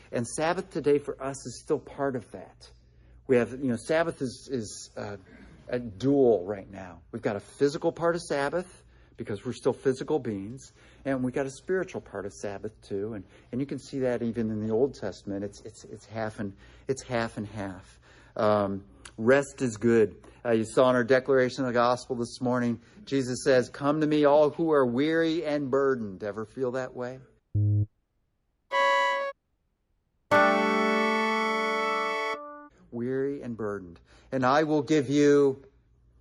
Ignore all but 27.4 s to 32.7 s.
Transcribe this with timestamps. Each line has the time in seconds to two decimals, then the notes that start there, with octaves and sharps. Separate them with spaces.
27.55 G#2
28.73 C#5 B5
30.31 G3 A3 D4 A4 E5 C#6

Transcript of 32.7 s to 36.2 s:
Weary and burdened. And I will give you